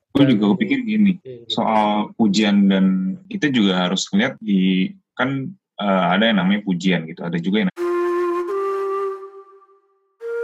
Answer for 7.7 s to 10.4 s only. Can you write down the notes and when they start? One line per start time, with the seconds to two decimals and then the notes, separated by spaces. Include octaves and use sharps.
7.78 F4
8.48 G#4
8.51 G4
10.21 A#4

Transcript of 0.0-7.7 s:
Gue juga kepikir gini, Hmm. soal pujian dan kita juga harus ngeliat di kan eh, ada yang namanya pujian gitu, ada juga yang